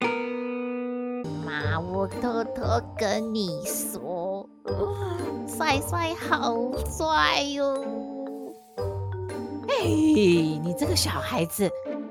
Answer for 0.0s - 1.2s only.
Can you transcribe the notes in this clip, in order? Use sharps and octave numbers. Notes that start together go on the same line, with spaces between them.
B3 A#4